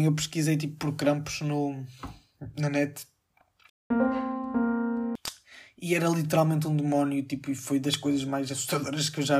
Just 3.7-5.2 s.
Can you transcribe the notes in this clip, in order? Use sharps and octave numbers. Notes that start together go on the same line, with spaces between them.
A#3
C4
A#3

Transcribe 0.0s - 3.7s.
Eu pesquisei tipo por Krampus no, na net